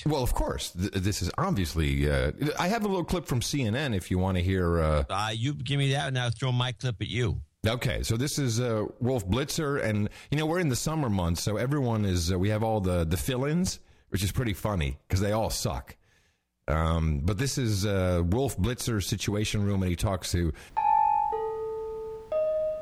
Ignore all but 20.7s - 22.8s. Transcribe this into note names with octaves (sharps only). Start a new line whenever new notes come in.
G#5 A5
A4
D#5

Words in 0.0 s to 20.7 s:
Well, of course, th- this is obviously. Uh, I have a little clip from CNN if you want to hear. Uh, Uh, you give me that, and I'll throw my clip at you. okay, so this is uh, Wolf Blitzer, and you know we're in the summer months, so everyone is. Uh, we have all the the fill-ins, which is pretty funny because they all suck. Um, but this is uh, Wolf Blitzer's Situation Room, and he talks to